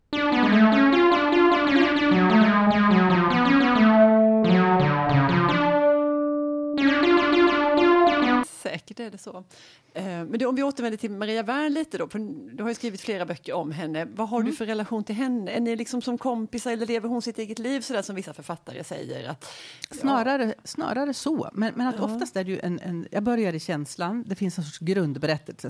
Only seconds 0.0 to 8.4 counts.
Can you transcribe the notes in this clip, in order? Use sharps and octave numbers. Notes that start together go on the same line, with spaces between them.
D4
B3
G#3
A3
C#4
F4
D4
F4
D4
C#4
F4
D4
D4
F#3
A3
G#3
G#3
F#3
F3
B3
C#4
B3
A3
F3
F#3
D3
C#3
F3
D4
C#4
D4
F4
D4
F4
D4
F4
D4
B3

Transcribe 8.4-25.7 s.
Säkert är det så. Eh, men det, om vi återvänder till Maria Wern lite då, du har ju skrivit flera böcker om henne. Vad har mm. du för relation till henne? Är ni liksom som kompisar eller lever hon sitt eget liv sådär som vissa författare säger? Att, ja. snarare, snarare så, men, men att ja. oftast är det ju en, en, jag börjar i känslan, det finns en sorts grundberättelse